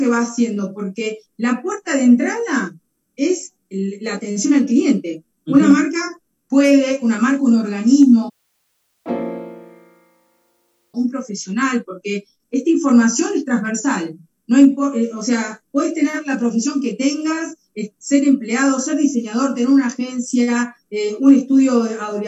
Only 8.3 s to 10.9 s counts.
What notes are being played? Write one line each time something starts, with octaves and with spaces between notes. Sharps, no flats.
F3 A#3 C4 C#4 E4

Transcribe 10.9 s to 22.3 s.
un profesional, porque esta información es transversal. No importa, eh, o sea, puedes tener la profesión que tengas, ser empleado, ser diseñador, tener una agencia, eh, un estudio de, de